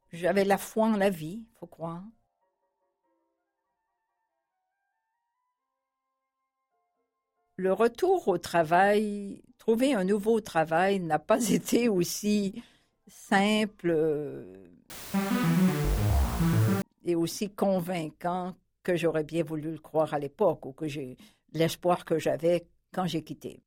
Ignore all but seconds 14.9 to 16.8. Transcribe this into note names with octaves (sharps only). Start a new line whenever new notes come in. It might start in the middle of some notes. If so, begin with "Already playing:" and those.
G3
B3
E3
F#3
D3
G1
G#2
C#2
A#1
E3
A2
G3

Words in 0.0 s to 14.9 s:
J'avais la foi en la vie, faut croire. Le retour au travail, trouver un nouveau travail n'a pas été aussi simple euh,